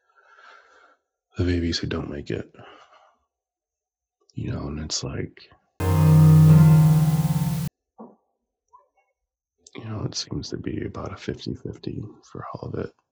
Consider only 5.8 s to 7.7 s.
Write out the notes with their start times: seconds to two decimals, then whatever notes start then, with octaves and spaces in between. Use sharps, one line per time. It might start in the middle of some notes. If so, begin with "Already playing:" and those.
Already playing: F#2 D#3 F#3 G#4 C5
6.47 C#2 C#3 F3